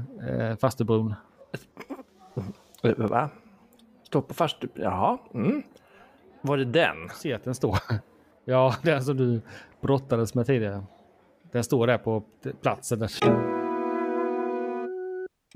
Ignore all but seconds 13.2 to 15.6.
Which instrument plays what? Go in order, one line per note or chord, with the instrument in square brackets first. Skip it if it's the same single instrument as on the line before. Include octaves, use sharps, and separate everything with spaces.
[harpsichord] A#2 G#3 G#4 [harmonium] A#3 B3 B4 [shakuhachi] E4 [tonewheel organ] F#4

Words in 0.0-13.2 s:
eh, Falsterbron? Eh, Va? Står på fast... Jaha. Mm. Var det den? Se att den står. Ja, den som du brottades med tidigare. Den står där på platsen där